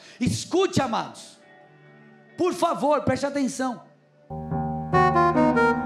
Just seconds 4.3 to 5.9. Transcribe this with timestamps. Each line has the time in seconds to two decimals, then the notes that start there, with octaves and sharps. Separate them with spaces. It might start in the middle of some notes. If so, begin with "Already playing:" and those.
Already playing: D#2
4.51 D#2
4.93 D#2 F#4
5.15 F4
5.35 B3 D#4
5.56 A#4